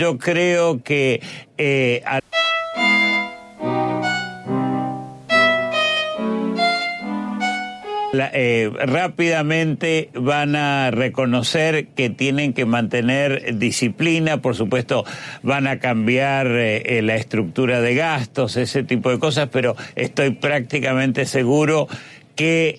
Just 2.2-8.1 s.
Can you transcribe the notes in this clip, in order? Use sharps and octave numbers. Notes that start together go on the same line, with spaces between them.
E5
G#3 B3 E4 F5
B2 F#3 B3 D#4 G4
F#5
C3 D#3 G3 C4
B2 G3 B3 E5
D#5
F#3 A3 C#4 E4
F5
G#3 B3 D4
F#5
G#4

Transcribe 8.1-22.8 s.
eh, rápidamente van a reconocer que tienen que mantener disciplina, por supuesto van a cambiar la estructura de gastos, ese tipo de cosas, pero estoy prácticamente seguro que